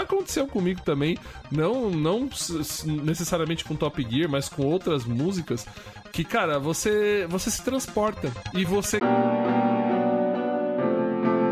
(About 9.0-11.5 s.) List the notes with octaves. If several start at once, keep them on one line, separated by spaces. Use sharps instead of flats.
B2 G3 A#3 D4 G4
B2 G3 A#3 D4 G4
F#3 B3 D4
F#3 B3 D4
C3 F3 A3
C3 F3 A3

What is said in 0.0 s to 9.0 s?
aconteceu comigo também. Não, não necessariamente com Top Gear, mas com outras músicas. Que, cara, você, você se transporta e você